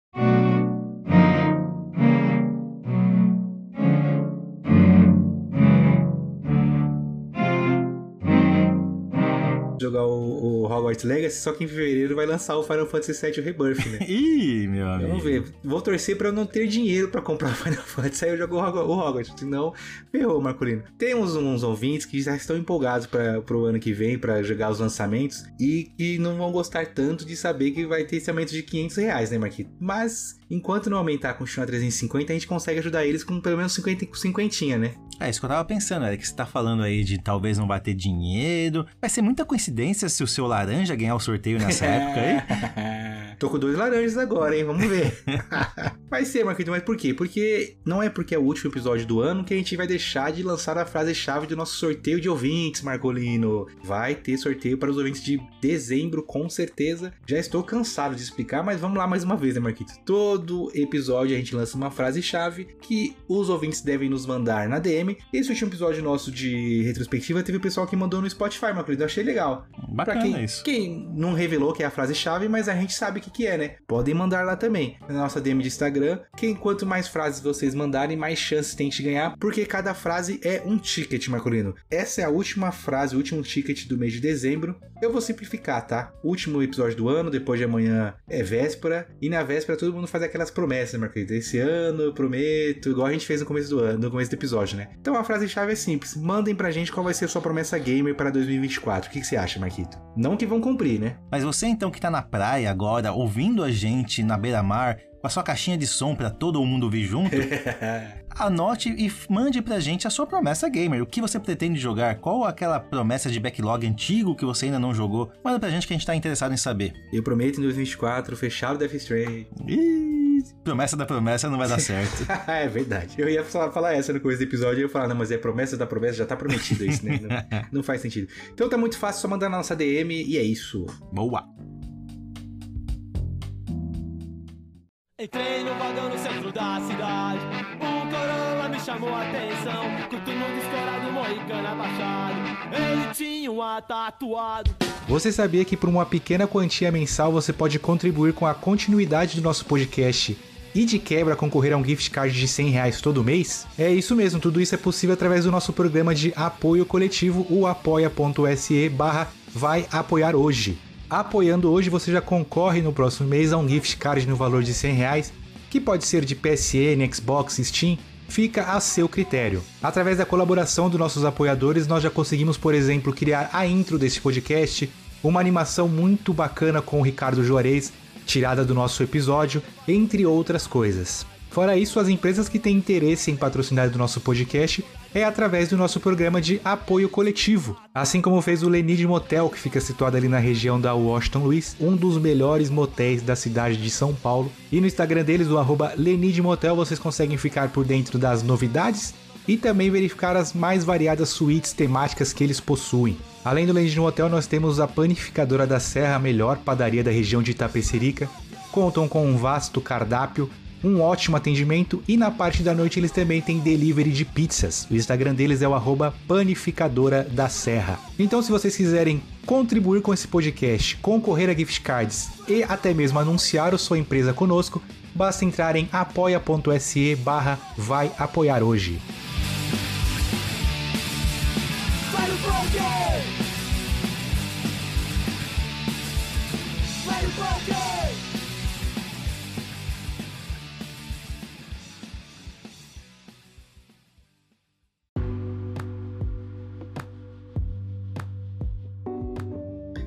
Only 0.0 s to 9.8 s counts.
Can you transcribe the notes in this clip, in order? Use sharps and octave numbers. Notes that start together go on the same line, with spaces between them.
B2 F#3 A3 D4 F#4
F#2 D3 F3 A#3 D#4
C#3 E3 G3 A#3
B2 F#3 A3
D3 F3 G#3 C#4
F#2 D3 F3 A3
F#2 C#3 E3 G#3
D2 D3 F#3
C3 F3 G#3 C4 F4
F#2 D#3 G#3 C4
C3 D#3 G3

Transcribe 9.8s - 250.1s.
jogar o, o Hogwarts Legacy. Só que em fevereiro vai lançar o Final Fantasy VII Rebirth, né? Ih, meu amigo. Vamos ver. Vou torcer pra eu não ter dinheiro pra comprar Final Fantasy. Aí eu jogo o Hogwarts. Senão, ferrou, Marcolino. Temos uns ouvintes que já estão empolgados para pro ano que vem para jogar os lançamentos e que não vão gostar tanto de saber que vai ter esse aumento de 500 reais, né, Marquito? Mas, enquanto não aumentar, continuar 350, a gente consegue ajudar eles com pelo menos 50, 50, né? É isso que eu tava pensando, é que você tá falando aí de talvez não bater dinheiro. Vai ser muita coincidência se o seu laranja ganhar o sorteio nessa época aí. Tô com dois laranjas agora, hein? Vamos ver. vai ser, Marquito, mas por quê? Porque não é porque é o último episódio do ano que a gente vai deixar de lançar a frase-chave do nosso sorteio de ouvintes, Marcolino. Vai ter sorteio para os ouvintes de dezembro, com certeza. Já estou cansado de explicar, mas vamos lá mais uma vez, né, Marquito? Todo episódio a gente lança uma frase-chave que os ouvintes devem nos mandar na DM. Esse último episódio nosso de retrospectiva teve o pessoal que mandou no Spotify, Marcolino. Eu achei legal. Bacana pra quem, isso. quem não revelou que é a frase-chave, mas a gente sabe o que, que é, né? Podem mandar lá também. Na nossa DM de Instagram. Que quanto mais frases vocês mandarem, mais chances tem de ganhar, porque cada frase é um ticket, Marcolino. Essa é a última frase, o último ticket do mês de dezembro. Eu vou simplificar, tá? Último episódio do ano, depois de amanhã é véspera. E na véspera todo mundo faz aquelas promessas, Marcolino. Esse ano eu prometo, igual a gente fez no começo do ano, no começo do episódio, né? Então a frase-chave é simples. Mandem pra gente qual vai ser a sua promessa gamer para 2024. O que, que você acha, Marquito? Não que vão cumprir, né? Mas você então que tá na praia agora, ouvindo a gente na beira-mar, com a sua caixinha de som para todo mundo ouvir junto, anote e mande pra gente a sua promessa gamer. O que você pretende jogar? Qual aquela promessa de backlog antigo que você ainda não jogou? Manda pra gente que a gente tá interessado em saber. Eu prometo em 2024 fechar o Death Stranding. Promessa da promessa não vai dar certo. é verdade. Eu ia falar, falar essa no começo do episódio e eu ia falar, não, mas é promessa da promessa, já tá prometido isso, né? Não, não faz sentido. Então tá muito fácil, só mandar na nossa DM e é isso. Boa! Entrei no vagão no centro da cidade. O Corolla me chamou a atenção. Mundo escorado, moicano abaixado. Ele tinha um tatuado. Você sabia que por uma pequena quantia mensal você pode contribuir com a continuidade do nosso podcast e de quebra concorrer a um gift card de 100 reais todo mês? É isso mesmo, tudo isso é possível através do nosso programa de apoio coletivo, o apoia.se barra vai apoiar hoje. Apoiando hoje, você já concorre no próximo mês a um gift card no valor de 100 reais, que pode ser de PSN, Xbox, Steam, fica a seu critério. Através da colaboração dos nossos apoiadores, nós já conseguimos, por exemplo, criar a intro desse podcast, uma animação muito bacana com o Ricardo Juarez, tirada do nosso episódio, entre outras coisas. Fora isso, as empresas que têm interesse em patrocinar do nosso podcast é através do nosso programa de apoio coletivo. Assim como fez o Lenid Motel, que fica situado ali na região da Washington Luiz, um dos melhores motéis da cidade de São Paulo. E no Instagram deles, o arroba Lenid Motel, vocês conseguem ficar por dentro das novidades e também verificar as mais variadas suítes temáticas que eles possuem. Além do Lenid Motel, nós temos a Panificadora da Serra, a melhor padaria da região de Itapecerica. Contam com um vasto cardápio um ótimo atendimento e na parte da noite eles também têm delivery de pizzas. O Instagram deles é o arroba panificadora da serra. Então se vocês quiserem contribuir com esse podcast, concorrer a gift cards e até mesmo anunciar a sua empresa conosco, basta entrar em apoia.se barra vai apoiar hoje.